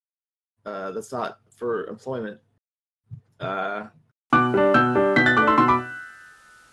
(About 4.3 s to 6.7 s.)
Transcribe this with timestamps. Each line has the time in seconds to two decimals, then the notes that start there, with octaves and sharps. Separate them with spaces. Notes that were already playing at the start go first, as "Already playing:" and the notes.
4.33 B2 D6 F#6
4.54 G3 D4
4.74 B2 E6 G6
4.95 G3 D4
5.16 B2 G6 B6
5.26 F#6 A6
5.37 A3 D6 F#6
5.41 D4
5.47 C6 E6
5.58 B2 C6 E6
5.68 B5 D6